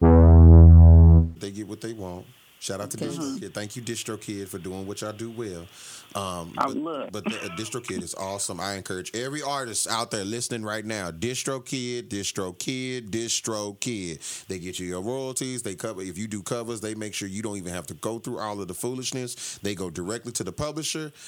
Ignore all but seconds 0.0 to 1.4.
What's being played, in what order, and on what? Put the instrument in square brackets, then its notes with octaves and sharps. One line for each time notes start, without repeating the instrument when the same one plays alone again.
[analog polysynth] E2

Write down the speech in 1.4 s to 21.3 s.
they get what they want. Shout out to Okay. DistroKid. Thank you, DistroKid, for doing what y'all do well. Um, but, look. but the, uh, DistroKid is awesome. I encourage every artist out there listening right now. DistroKid, Distro Kid, DistroKid. They get you your royalties. They cover. If you do covers, they make sure you don't even have to go through all of the foolishness. They go directly to the publisher